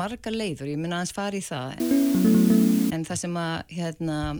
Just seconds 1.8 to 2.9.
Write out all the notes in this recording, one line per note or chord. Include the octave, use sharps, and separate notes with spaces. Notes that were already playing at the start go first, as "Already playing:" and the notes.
Already playing: B3 E4
C#4
F#3
A3
F#3
A3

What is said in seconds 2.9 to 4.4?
En það sem að hérna,